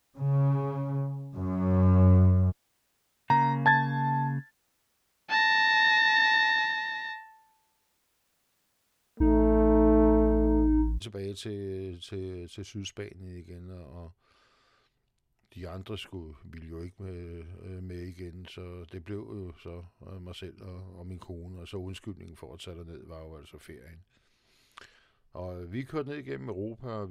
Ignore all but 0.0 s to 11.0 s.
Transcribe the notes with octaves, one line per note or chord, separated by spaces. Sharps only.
C#3
F#2
C#3 A#3 A#5
A5 G#6 A6
A5 A#6
A1 A3 D#4